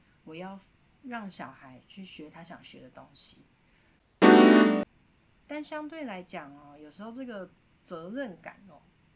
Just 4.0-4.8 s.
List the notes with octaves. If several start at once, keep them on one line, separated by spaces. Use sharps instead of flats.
G3 A3 B3 D4 D#4 F#4